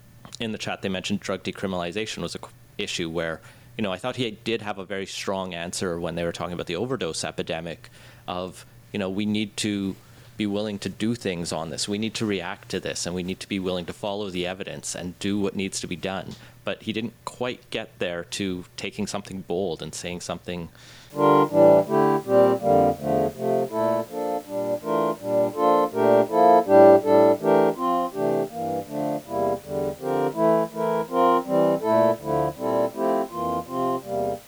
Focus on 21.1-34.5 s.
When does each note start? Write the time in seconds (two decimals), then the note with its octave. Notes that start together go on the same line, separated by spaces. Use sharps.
21.13 D3 G3 D4 F4 A#4
21.49 A2 E3 G3 D4
21.86 D3 A3 E4 G4
22.24 A#2 G3 C4 G4
22.60 F2 D3 G3 A#3
22.97 E2 D3 F3 A3
23.34 C3 F3 A3
23.70 A#2 A3 E4 A4
24.07 F3 A#3 D4 A4
24.45 A#2 G3 D4
24.81 E3 A3 D4 F4 A#4
25.18 A#2 G3 D4
25.55 F3 A#3 D4 F4 A4
25.91 A#2 A3 D4 G4 A#4
26.29 F3 A#3 E4 A4
26.66 A2 G3 D4 G4
27.02 A2 G3 D4 A4
27.40 E3 A3 D4 G4 A#4
27.77 F3 C4 F4
28.13 C3 E3 A3 D4 G4
28.49 G2 E3 A#3
28.86 D3 F3 A3 D4
29.24 E2 C3 G3 A#3 E4
29.60 E2 D3 G3
29.98 D3 F3 C4 G4 A#4
30.34 E3 A3 E4
30.71 E3 A3 E4 A#4
31.08 F3 C4 F4 A#4
31.45 E3 G3 C4
31.81 A#2 A3 E4 A4
32.18 D2 D3 F3 A3 E4
32.56 A#2 G3 C4 E4 A4
32.93 F3 A3 C4 E4 G4
33.29 F2 E3 A#3 F4
33.66 C3 F3 C4 F4
34.03 E2 C3 G3 A#3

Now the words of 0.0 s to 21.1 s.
in the chat, they mentioned drug decriminalization was a issue where, you know, I thought he did have a very strong answer when they were talking about the overdose epidemic of, you know, we need to be willing to do things on this. We need to react to this and we need to be willing to follow the evidence and do what needs to be done. But he didn't quite get there to taking something bold and saying something